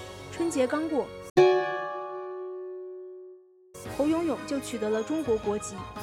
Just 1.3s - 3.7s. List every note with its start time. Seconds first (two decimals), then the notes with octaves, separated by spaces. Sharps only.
1.37 F#4 D5 G#5